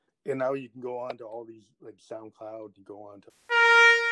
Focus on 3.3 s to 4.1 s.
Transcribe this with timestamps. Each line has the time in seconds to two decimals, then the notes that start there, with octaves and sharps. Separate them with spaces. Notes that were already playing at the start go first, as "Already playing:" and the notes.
3.52 A#4